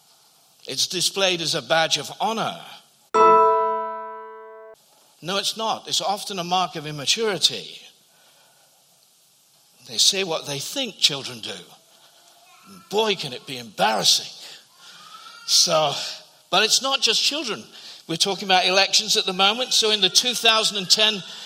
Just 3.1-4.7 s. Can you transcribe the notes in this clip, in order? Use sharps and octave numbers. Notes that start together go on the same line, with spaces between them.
A3 B5 E6